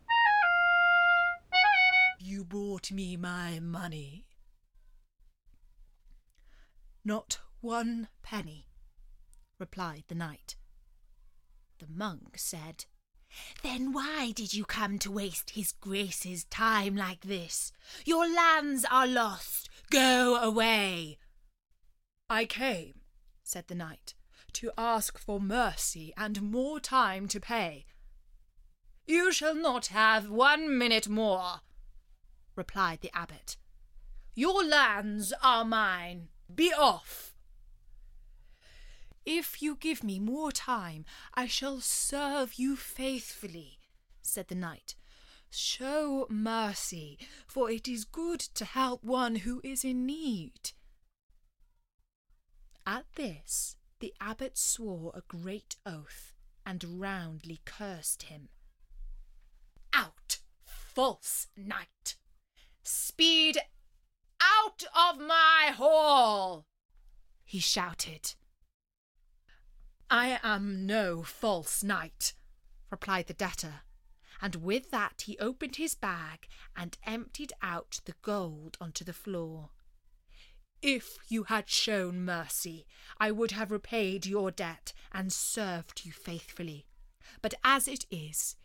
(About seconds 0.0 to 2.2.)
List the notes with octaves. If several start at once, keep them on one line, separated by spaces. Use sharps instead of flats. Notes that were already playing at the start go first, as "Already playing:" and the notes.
A#5
G#5
F5
F#5
G#5
F#5
F#5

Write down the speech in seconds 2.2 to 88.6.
you brought me my money? Not one penny, replied the knight. The monk said, Then why did you come to waste his grace's time like this? Your lands are lost. Go away. I came, said the knight, to ask for mercy and more time to pay. You shall not have one minute more, replied the abbot. Your lands are mine, Be off! If you give me more time, I shall serve you faithfully, said the knight. Show mercy, for it is good to help one who is in need. At this, the abbot swore a great oath and roundly cursed him. Out, false knight! Speed out of my hall! he shouted. I am no false knight, replied the debtor, and with that he opened his bag and emptied out the gold onto the floor. If you had shown mercy, I would have repaid your debt and served you faithfully. But as it is,